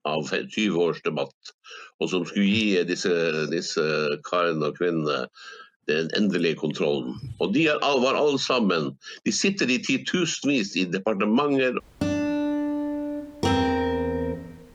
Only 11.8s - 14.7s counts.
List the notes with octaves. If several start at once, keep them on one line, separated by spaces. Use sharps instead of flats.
D4
E2 C4 A#4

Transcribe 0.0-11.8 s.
av 20 års debatt. Og som skulle gi disse, disse karene og kvinnene den endelige kontrollen. Og de er, all- var alle sammen De sitter i titusenvis i departementer,